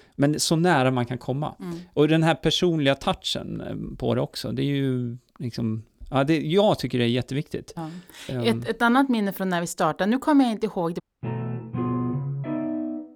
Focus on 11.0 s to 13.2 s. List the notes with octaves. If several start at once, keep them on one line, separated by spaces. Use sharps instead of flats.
B2 E3 A3 C#5 A#5
B2 F3 B3 F4 G#4
C#3
B3 D#4 D5 E5